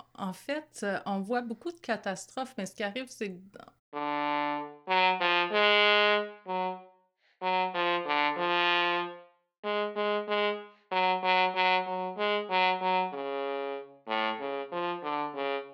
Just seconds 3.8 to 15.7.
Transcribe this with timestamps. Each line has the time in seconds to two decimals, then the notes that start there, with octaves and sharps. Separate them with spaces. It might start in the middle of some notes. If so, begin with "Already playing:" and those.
3.93 D3
4.88 F#3
5.20 F3
5.52 G#3
6.47 F#3
7.42 F#3
7.74 F3
8.06 D3
8.37 F3
9.64 G#3
9.96 G#3
10.27 G#3
10.91 F#3
11.23 F#3
11.55 F#3
11.86 F#3
12.18 G#3
12.49 F#3
12.81 F#3
13.13 C#3
14.08 A2
14.40 C#3
14.72 F3
15.03 D3
15.35 C#3